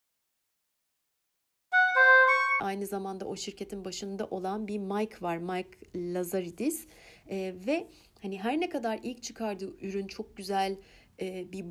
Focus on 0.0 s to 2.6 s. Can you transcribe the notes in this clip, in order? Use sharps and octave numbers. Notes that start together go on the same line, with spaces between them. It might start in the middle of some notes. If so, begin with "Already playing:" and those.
F#5
C5
C#6